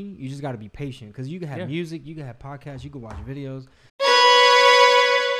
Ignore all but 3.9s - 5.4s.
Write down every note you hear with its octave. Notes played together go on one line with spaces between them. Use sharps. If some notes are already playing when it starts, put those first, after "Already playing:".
B4 C#5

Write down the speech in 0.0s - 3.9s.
You just got to be patient because you can have Yeah. music, you can have podcasts, you can watch videos.